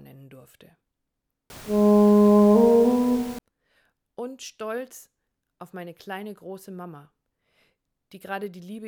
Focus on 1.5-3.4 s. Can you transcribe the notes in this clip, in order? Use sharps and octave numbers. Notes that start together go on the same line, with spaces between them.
G#3
A#3
B3